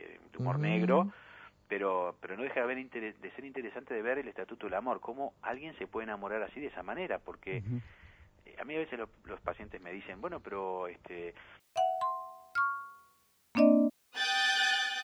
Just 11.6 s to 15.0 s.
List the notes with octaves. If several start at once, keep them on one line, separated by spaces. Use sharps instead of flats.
E5 F#5
C6
C#6 F6
A#3 C4 D4 D5 D#5
G5 D#6 F#6 G6 A6